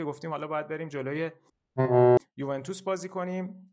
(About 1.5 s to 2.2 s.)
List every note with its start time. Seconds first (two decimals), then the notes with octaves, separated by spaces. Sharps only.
1.78 C3
1.87 B2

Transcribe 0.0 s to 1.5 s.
گفتیم حالا باید بریم جلوی